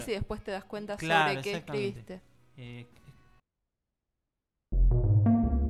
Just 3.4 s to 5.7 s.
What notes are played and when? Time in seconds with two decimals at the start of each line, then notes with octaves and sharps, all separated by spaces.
4.72 F1
4.91 B2
5.03 G#2
5.26 A#3
5.43 C#2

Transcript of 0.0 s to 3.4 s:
y después te das cuenta Claro, sobre qué escribiste. Eh,